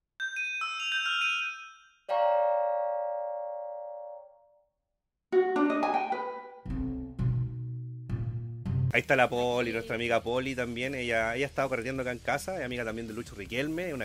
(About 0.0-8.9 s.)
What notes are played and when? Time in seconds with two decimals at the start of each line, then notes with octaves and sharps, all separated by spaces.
0.20 G6
0.36 D#7
0.61 E6
0.80 F7
0.92 G6
1.06 F6
1.21 D#7
2.09 C#5 D5 F5 G5 A#5 C#6
5.32 F#4
5.56 D4
5.70 D#5
5.83 G#5
5.94 G5
6.12 B4
6.65 B1 C4
7.19 B2 D#4
8.09 A#2
8.65 F#2 C3